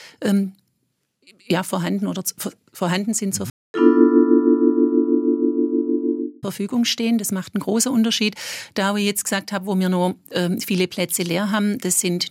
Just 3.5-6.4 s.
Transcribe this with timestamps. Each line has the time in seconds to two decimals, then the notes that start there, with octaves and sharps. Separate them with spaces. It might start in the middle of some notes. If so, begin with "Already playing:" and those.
3.74 B3 D4 E4 F4 A4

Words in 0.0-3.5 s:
ähm, ja, vorhanden oder vorhanden sind, zur mhm.